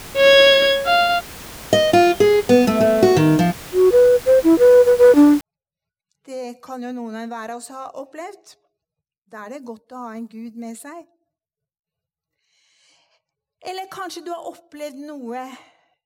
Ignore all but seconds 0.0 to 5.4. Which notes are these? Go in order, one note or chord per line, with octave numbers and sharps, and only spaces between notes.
C#5 G#6
F5
D#5
F4
G#4
B3
A3
A3
F#4
D#3
F3
F#4
B4
C5
E4
B4
B4
B4
D4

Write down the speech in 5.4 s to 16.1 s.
Det kan jo noen hver av oss ha opplevd. Da er det godt å ha en Gud med seg. Eller kanskje du har opplevd noe